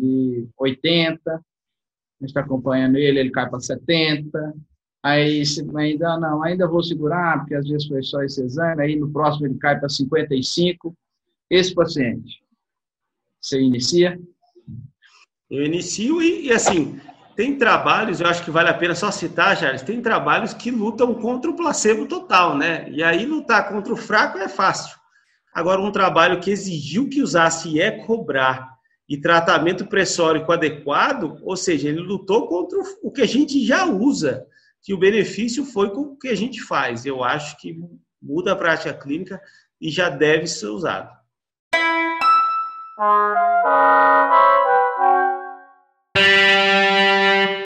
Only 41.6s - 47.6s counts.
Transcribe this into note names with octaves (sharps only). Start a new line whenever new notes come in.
E4
E6
G#3
F5
C#4 A#4 B4 D#5
C5 C#5 E5 B5
B4 G5
C#4 F#4 G5
G3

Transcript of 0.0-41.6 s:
de 80, a gente está acompanhando ele, ele cai para 70, Aí se ainda não, ainda vou segurar, porque às vezes foi só esse exame, aí no próximo ele cai para 55. Esse paciente, você inicia? Eu inicio e, e, assim, tem trabalhos, eu acho que vale a pena só citar, Charles, tem trabalhos que lutam contra o placebo total, né? E aí lutar contra o fraco é fácil. Agora, um trabalho que exigiu que usasse é cobrar e tratamento pressórico adequado, ou seja, ele lutou contra o que a gente já usa que o benefício foi com o que a gente faz. Eu acho que muda a prática clínica e já deve ser usado.